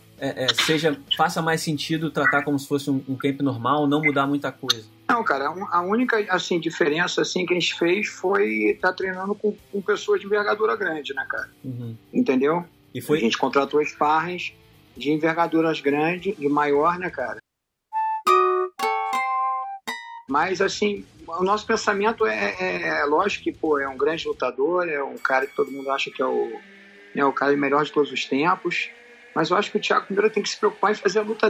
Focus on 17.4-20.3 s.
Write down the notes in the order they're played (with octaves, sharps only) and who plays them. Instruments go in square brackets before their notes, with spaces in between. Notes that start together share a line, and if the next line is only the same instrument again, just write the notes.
[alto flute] A5
[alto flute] F#4 [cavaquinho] D#5 D6 D#6
[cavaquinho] A4 C#5 [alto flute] G5
[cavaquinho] C5 C6
A#5 B5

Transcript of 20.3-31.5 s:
Mas, assim, o nosso pensamento é, é, é, lógico que, pô, é um grande lutador, é um cara que todo mundo acha que é o, né, o cara melhor de todos os tempos. Mas eu acho que o Thiago primeiro tem que se preocupar em fazer a luta